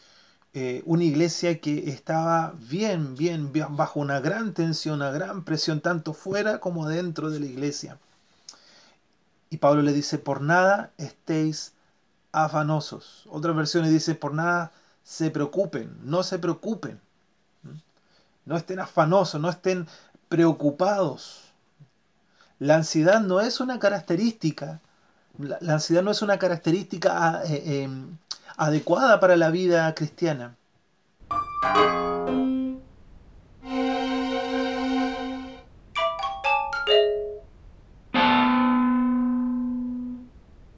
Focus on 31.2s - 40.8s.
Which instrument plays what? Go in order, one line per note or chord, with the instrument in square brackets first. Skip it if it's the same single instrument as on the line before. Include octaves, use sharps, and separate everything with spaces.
[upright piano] D6
[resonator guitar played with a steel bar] F#2 G5
[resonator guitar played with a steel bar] F2 G#4 [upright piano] C#6 D#6
[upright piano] C4
[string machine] C4 A#4 C5 F#5 G5
[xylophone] E5 B5 D6 D7
G5 C#6
C#5 G#5 A5 D6 E7
F6
G#4 C#5 D#5 E5
[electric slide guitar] B3 C5 G#5 A5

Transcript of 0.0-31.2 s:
eh, una iglesia que estaba bien, bien, bien, bajo una gran tensión, una gran presión, tanto fuera como dentro de la iglesia. Y Pablo le dice, por nada estéis afanosos. Otras versiones dicen, por nada se preocupen, no se preocupen. No estén afanosos, no estén preocupados. La ansiedad no es una característica, la, ansiedad no es una característica eh, em, adecuada para la vida cristiana.